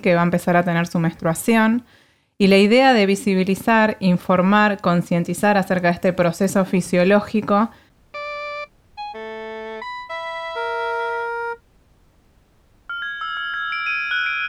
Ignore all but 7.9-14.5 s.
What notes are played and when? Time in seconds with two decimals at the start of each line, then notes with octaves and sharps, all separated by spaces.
8.14 D5
8.97 G#5
9.14 A3
9.81 B5
10.10 E5 B5
10.56 A#4
12.89 F6
13.02 G#6
13.21 E6
13.37 F6
13.54 G#6
13.72 D7
13.86 D#7
14.11 F#6
14.26 D7